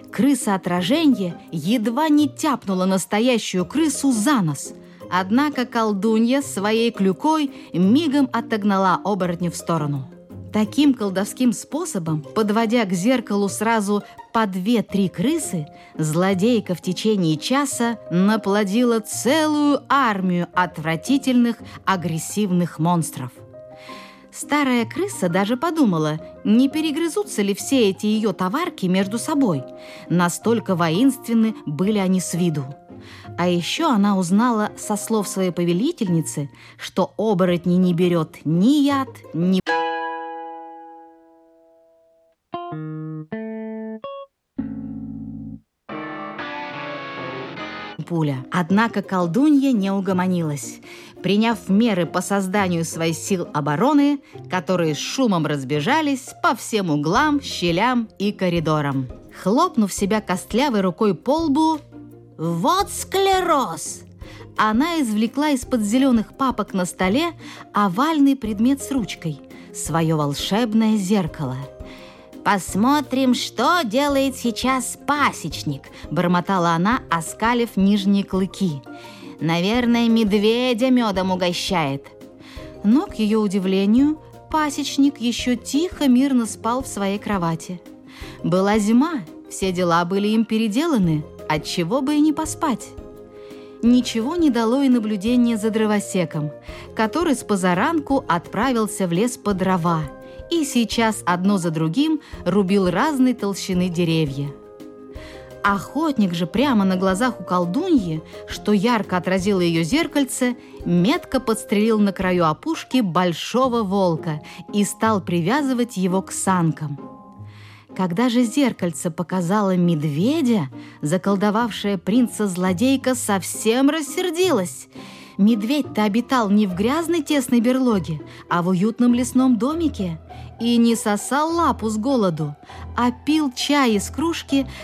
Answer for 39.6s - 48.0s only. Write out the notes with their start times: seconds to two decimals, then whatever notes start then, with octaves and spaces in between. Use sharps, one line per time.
39.67 E4 B4 G#5
42.54 F4
42.72 D#3
43.32 A3
44.04 C#5
44.58 G#1 A3 C4 C#4
45.89 C#2 D#3 A3 D5
46.39 F2 B3 D4 G#6
46.73 C#3 E3 C#5
47.17 F2 C3
47.57 F1 D#4 G#4 D5 D#6 F#6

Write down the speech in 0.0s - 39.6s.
крыса-отражение едва не тяпнула настоящую крысу за нос. Однако колдунья своей клюкой мигом отогнала оборотня в сторону. Таким колдовским способом, подводя к зеркалу сразу по две-три крысы, злодейка в течение часа наплодила целую армию отвратительных агрессивных монстров. Старая крыса даже подумала, не перегрызутся ли все эти ее товарки между собой. Настолько воинственны были они с виду. А еще она узнала со слов своей повелительницы, что оборотни не берет ни яд, ни